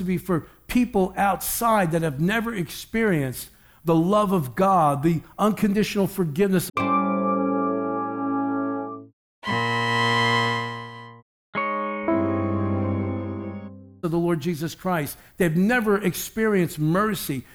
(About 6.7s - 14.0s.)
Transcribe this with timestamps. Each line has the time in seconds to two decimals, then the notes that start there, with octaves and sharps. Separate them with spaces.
6.77 A2 G3 C#4 C5 D6
9.45 A#2 B5 C6
11.55 G#3 D#4 C#5
12.08 G2 G3 C4 E4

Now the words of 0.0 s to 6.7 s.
be for people outside that have never experienced the love of God, the unconditional forgiveness